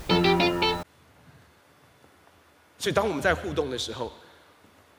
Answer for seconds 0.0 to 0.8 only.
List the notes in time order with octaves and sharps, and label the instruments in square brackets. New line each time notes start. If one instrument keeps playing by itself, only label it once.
[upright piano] F2 F3 [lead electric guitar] A4
[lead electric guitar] G4
[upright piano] F2 F3 [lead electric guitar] F4
[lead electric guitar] A4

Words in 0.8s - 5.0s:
所以当我们在互动的时候，